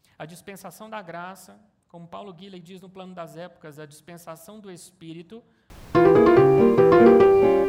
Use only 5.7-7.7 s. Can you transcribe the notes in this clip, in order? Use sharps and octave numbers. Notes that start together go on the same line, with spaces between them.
E3 F4
G4
A#3 E4 G#4
F4
C#3 G4
G3 A#3 F4
E3 G4
F4
G3 A#3
G4
G2 G4
G3 C#4 F4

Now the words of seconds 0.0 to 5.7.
a dispensação da graça, como Paulo Guilherme diz no plano das épocas, a dispensação do Espírito,